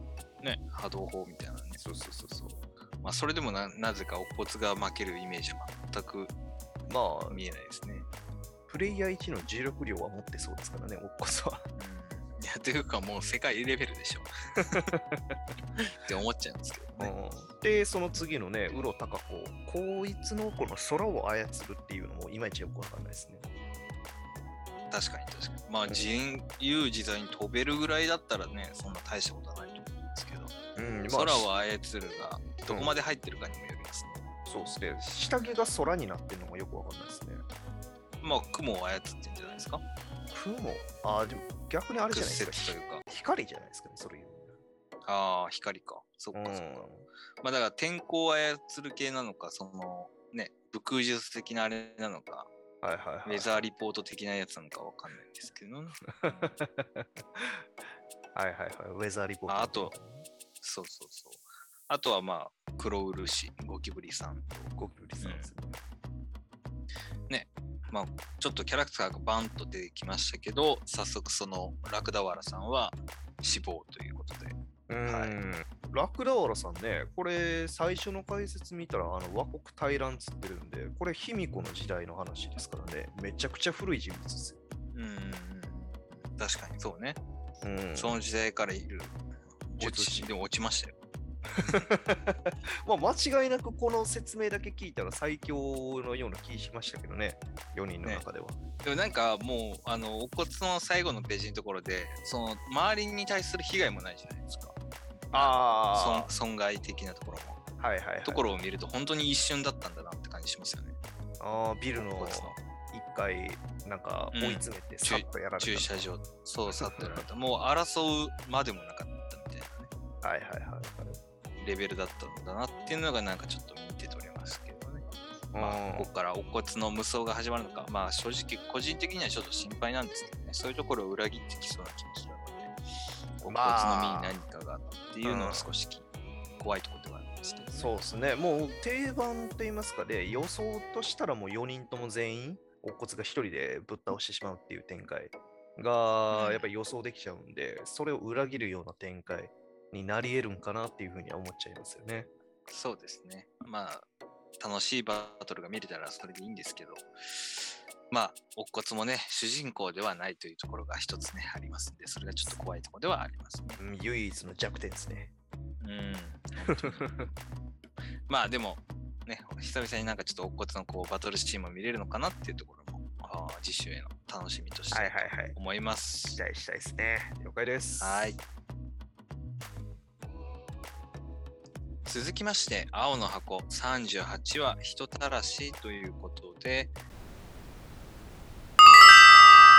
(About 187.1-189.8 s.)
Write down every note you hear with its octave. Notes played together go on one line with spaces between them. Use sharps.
D#6
D6
B6
E6
G6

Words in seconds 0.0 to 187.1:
ね、波動砲みたいなね。そうそうそうそう。まあ、それでもななぜか乙骨が負けるイメージは全くまあ、見えないですね。プレイヤー1の重力量は持ってそうですからね、おっこそは。うん、いや、というかもう世界レベルでしょ。って思っちゃうんですけどね。うんで、その次のね、ウロタカ子、こいつのこの空を操るっていうのもいまいちよくわかんないですね。確かに確かに。まあ、自由自在に飛べるぐらいだったらね、そんな大したことはないと思うんですけど、うん、空を操るがどこまで入ってるかにもよりますね。そうですね。下着が空になってるのもよくわかんないですね。まあ、雲を操ってんじゃないですか。雲？ああ、でも逆にあれじゃない？ですか。というか。光じゃないですかね、それ言うああ、光か。そっかそっか。まあだから天候を操る系なのか、そのね、武空術的なあれなのか、はいはいはい。ウェザーリポート的なやつなのかわかんないんですけどね。はいはいはい。ウェザーリポート。ああと、そうそうそう。あとはまあ、黒漆、ゴキブリさん。ゴキブリさんですね。まあ、ちょっとキャラクターがバンと出てきましたけど、早速そのラクダワラさんは死亡ということで。うーん。ラクダワラさんね、これ最初の解説見たら、あの和国大乱つってるんで、これ卑弥呼の時代の話ですからね、めちゃくちゃ古い人物ですよ。うん。確かにそうね。うんその時代からいる。落ち落ちでも落ちましたよ。まあ間違いなくこの説明だけ聞いたら最強のような気しましたけどね、4人の中では。でもなんかもう、あの、お骨の最後のページのところで、その、周りに対する被害もないじゃないですか。あ損損害的なところも。あ、はいはい、はい。ところを見ると、本当に一瞬だったんだなって感じしますよね。あービルの骨の一回なんか追い詰めてさっとやられた、駐車場、そうさってやられた。もう争うまでもなかったみたいなね。はいはいはい。レベルだったんだなっていうのがなんかちょっと見て取れますけどね。まあ、うんここからお骨の無双が始まるのか、まあ正直個人的にはちょっと心配なんですけどね、そういうところを裏切ってきそうな気もするので、お骨の身に何かがっていうのは少しき、怖いところではあるんですけど、ね。そうですね。もう定番と言いますかで、予想としたらもう4人とも全員、お骨が1人でぶっ倒してしまうっていう展開 が、うんやっぱり予想できちゃうんで、それを裏切るような展開になり得るんかなっていうふうには思っちゃいますよね。そうですね。まあ、楽しいバトルが見れたらそれでいいんですけど、まあ、お骨もね、主人公ではないというところが一つね、ありますんで、それがちょっと怖いところではありますね。うん唯一の弱点ですね。うん。まあでも、ね、久々になんかちょっとお骨のこうバトルシーンも見れるのかなっていうところも、あー次週への楽しみとしてはいはいはい。思います。期待したいですね。了解です。はい。続きまして、青の箱38は人たらしということで、